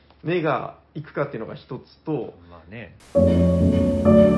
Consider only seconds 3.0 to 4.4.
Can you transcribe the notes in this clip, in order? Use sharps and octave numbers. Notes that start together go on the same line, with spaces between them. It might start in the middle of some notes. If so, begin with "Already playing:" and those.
F2 F3 G#3 C#5
C#2 B2 F#3 A3
D2 D3 F#3 D5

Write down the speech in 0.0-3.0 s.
目が行くかっていうのが一つと、まあね。